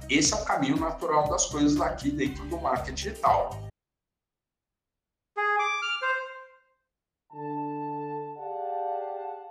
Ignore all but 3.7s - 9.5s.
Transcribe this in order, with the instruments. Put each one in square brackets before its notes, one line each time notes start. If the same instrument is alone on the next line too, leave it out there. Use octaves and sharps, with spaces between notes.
[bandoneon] G#4
D6
F6
C5
[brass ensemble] D3 A5
G4 G#4 D5 F5 F#5 A5